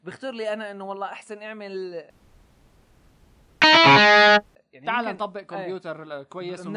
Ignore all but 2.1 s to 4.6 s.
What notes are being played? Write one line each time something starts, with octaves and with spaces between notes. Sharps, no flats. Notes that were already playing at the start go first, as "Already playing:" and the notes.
D#4
E4
C#3
G#3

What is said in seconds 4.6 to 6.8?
يعني تعال نطبق إيه. كمبيوتر كويس من.